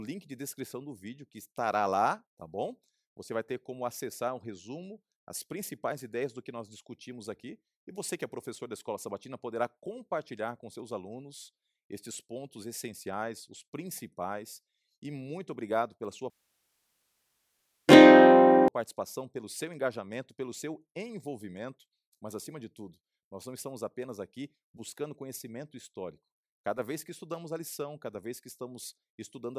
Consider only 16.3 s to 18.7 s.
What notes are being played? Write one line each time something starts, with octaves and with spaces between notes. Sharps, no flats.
F3 G3 C4 D#4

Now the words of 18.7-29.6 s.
participação, pelo seu engajamento, pelo seu envolvimento, mas acima de tudo, nós não estamos apenas aqui buscando conhecimento histórico. Cada vez que estudamos a lição, cada vez que estamos estudando